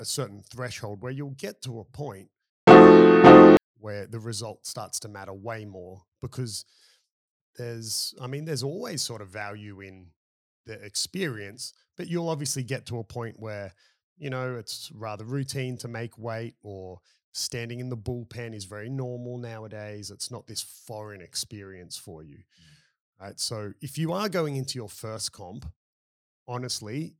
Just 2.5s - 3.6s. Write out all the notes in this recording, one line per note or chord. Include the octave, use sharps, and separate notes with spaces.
F3 A3 C4 D#4 F#4
F3 A3 C4 D#4 F#4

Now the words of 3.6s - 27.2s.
where the result starts to matter way more because there's, I mean, there's always sort of value in the experience, but you'll obviously get to a point where, you know, it's rather routine to make weight or standing in the bullpen is very normal nowadays. It's not this foreign experience for you. Mm. Right. So if you are going into your first comp, honestly,